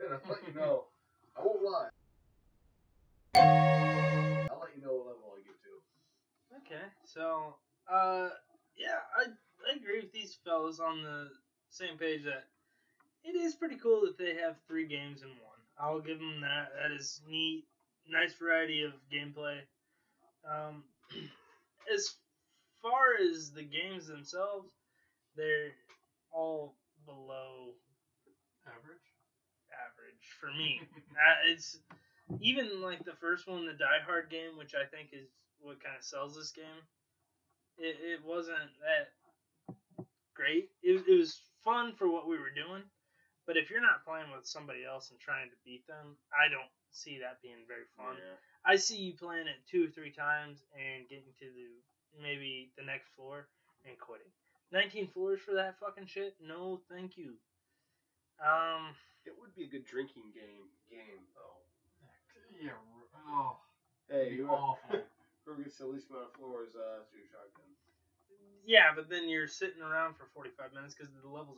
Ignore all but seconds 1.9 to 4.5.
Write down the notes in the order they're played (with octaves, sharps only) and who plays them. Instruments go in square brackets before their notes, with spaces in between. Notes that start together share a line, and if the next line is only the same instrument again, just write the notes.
[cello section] D#3 C#5 [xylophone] F5 F#5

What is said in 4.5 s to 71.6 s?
I'll let you know what level I get to. Okay. So, uh, yeah, I I agree with these fellas on the same page that it is pretty cool that they have three games in one. I'll give them that. That is neat. Nice variety of gameplay. Um, as far as the games themselves, they're all below Average. average for me. uh, it's even like the first one, the Die Hard game, which I think is what kind of sells this game. It, it wasn't that great. It, it was fun for what we were doing, but if you're not playing with somebody else and trying to beat them, I don't see that being very fun. I see you playing it two or three times and getting to the maybe the next floor and quitting. 19 floors for that fucking shit? No, thank you. Um, It would be a good drinking game. Game though. Yeah. Oh. Hey, It'd be who, awful. whoever gets the least amount of floors, uh, is your shotgun. yeah, but then you're sitting around for 45 minutes because the levels